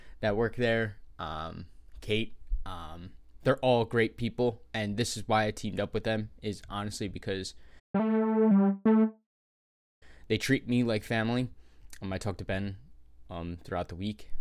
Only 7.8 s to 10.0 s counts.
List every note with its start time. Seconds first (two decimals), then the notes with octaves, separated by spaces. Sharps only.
7.94 G3
7.99 A3
8.51 G3
8.85 A3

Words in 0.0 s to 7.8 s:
that work there. Um, Kate. Um, they're all great people, and this is why I teamed up with them. Is honestly because